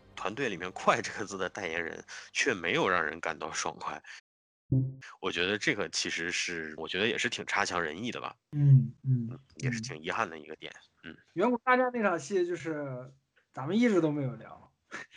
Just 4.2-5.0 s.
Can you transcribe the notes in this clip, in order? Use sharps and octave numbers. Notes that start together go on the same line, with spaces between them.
C3